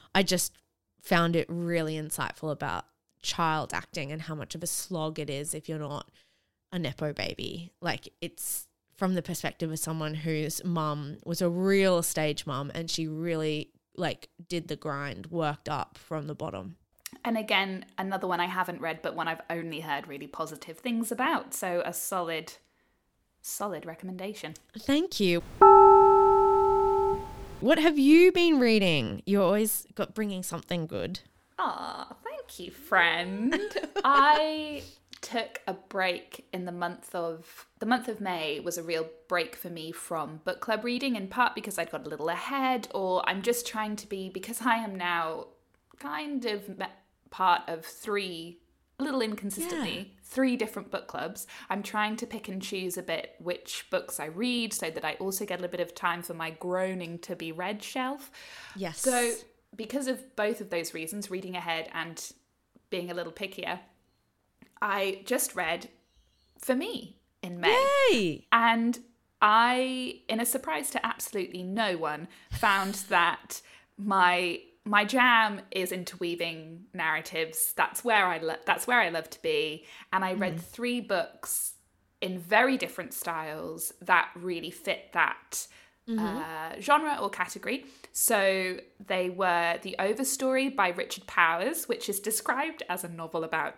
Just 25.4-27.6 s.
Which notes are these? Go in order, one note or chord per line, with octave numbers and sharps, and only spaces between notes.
G4 G#5 A5 E6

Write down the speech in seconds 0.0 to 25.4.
I just found it really insightful about child acting and how much of a slog it is if you're not a nepo baby. Like it's from the perspective of someone whose mum was a real stage mum and she really like did the grind, worked up from the bottom. And again, another one I haven't read, but one I've only heard really positive things about. So a solid, solid recommendation. Thank you.